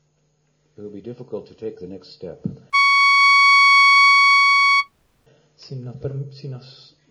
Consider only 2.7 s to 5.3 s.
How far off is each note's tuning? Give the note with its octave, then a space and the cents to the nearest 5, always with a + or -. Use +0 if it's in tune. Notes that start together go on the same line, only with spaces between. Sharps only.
C#6 +15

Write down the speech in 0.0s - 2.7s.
it would be difficult to take the next step.